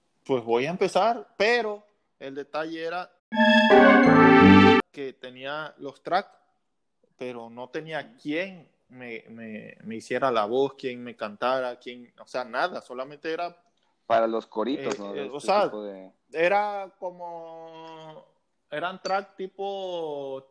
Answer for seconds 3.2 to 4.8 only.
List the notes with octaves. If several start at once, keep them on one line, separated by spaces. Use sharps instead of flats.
A3 A#3 D#5 A5 G#6
G#3 B3 C#4 G4 C5 C#5 F#5
A1 G4 A4 C7
G2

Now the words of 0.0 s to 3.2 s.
pues voy a empezar, pero el detalle era